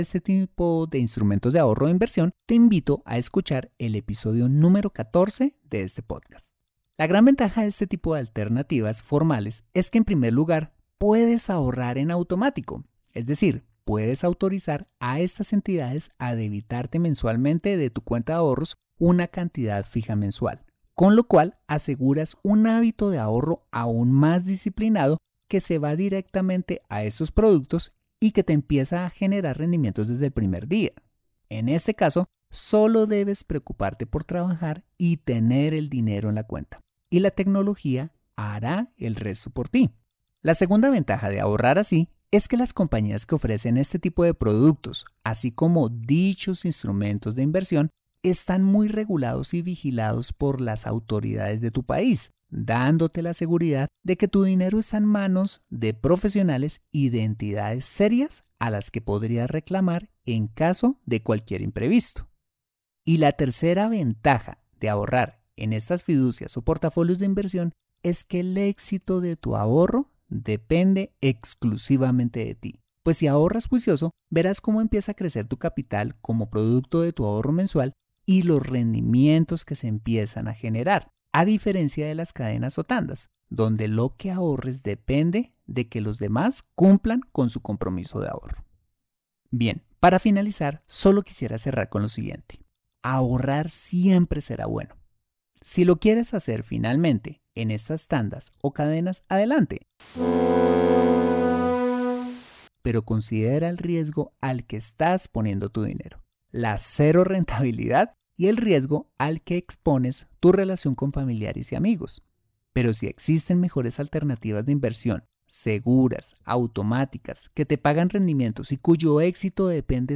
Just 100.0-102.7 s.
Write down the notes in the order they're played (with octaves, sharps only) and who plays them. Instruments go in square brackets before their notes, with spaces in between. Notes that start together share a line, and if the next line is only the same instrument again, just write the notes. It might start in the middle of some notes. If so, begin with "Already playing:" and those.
[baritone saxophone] F2 [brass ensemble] B3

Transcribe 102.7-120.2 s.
pero considera el riesgo al que estás poniendo tu dinero, la cero rentabilidad y el riesgo al que expones tu relación con familiares y amigos. Pero si existen mejores alternativas de inversión, seguras, automáticas, que te pagan rendimientos y cuyo éxito depende